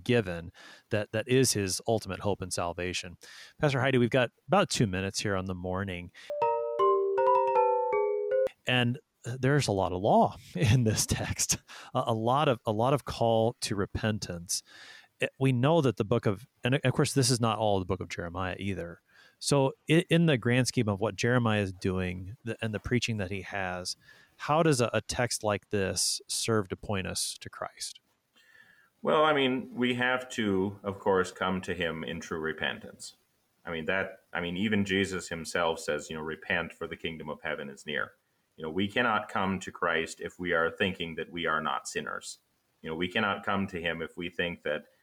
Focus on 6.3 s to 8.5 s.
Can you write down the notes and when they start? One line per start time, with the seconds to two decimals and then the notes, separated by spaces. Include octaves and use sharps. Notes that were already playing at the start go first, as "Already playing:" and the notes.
Already playing: D5
6.42 A#4 A#5
6.79 G4 C6
7.18 C5 A#5
7.27 B5
7.35 A#5
7.47 A#5
7.55 B4 A5
7.93 G#4
8.31 C5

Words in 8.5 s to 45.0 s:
and there's a lot of law in this text. A, a lot of a lot of call to repentance. It, we know that the book of and of course this is not all the book of Jeremiah either so, in the grand scheme of what Jeremiah is doing and the preaching that he has, how does a, text like this serve to point us to Christ? Well, I mean, we have to, of course, come to him in true repentance. I mean, that, I mean, even Jesus himself says, you know, repent for the kingdom of heaven is near. You know, we cannot come to Christ if we are thinking that we are not sinners. You know, we cannot come to him if we think that